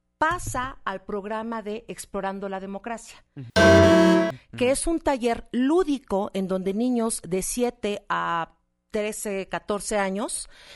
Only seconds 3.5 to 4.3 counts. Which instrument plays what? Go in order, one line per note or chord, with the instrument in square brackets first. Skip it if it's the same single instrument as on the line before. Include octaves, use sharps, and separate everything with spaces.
[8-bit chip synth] F#2 G3 E4 [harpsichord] A3 C5
[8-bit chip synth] F#3 E4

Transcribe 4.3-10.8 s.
que es un taller lúdico en donde niños de 7 a 13, 14 años,